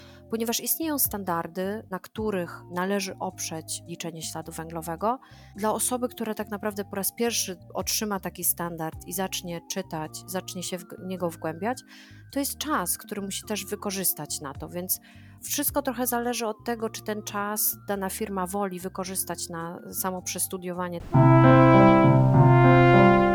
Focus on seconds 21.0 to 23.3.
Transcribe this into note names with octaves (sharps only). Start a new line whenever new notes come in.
C3 E4
C4
G3
C3
C3 F4
C4
G3